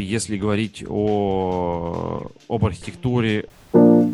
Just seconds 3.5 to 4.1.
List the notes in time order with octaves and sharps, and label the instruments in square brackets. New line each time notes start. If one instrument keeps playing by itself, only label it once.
[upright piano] A#2 F3 A#3 D4